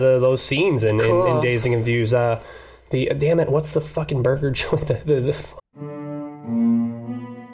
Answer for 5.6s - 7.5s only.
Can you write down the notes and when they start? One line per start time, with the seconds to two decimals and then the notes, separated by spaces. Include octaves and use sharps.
5.75 D3
6.44 A#2
7.05 B3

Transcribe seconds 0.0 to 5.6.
the, those scenes in, in, in Cool. Dazed and Confused. Uh, the damn it, what's the fucking burger joint? The, the, the,